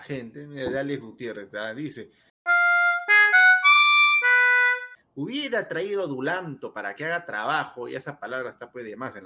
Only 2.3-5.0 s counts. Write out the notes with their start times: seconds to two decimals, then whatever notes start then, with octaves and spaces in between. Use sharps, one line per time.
2.48 F5
3.09 G#4
3.33 F#5
3.64 D6
4.24 B4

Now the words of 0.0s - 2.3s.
gente, de Alex Gutiérrez, dice,